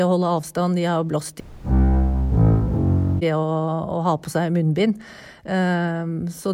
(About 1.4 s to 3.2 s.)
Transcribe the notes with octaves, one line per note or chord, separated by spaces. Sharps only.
C2
A1
F#1